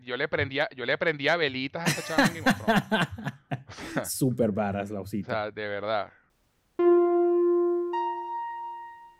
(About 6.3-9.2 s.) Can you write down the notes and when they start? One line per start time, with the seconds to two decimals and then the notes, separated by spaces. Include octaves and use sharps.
6.79 F4
7.93 A#5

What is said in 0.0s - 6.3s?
prendía, yo le prendía velitas a esta chava en Game of Thrones. Súper varas la osita. O sea, de verdad.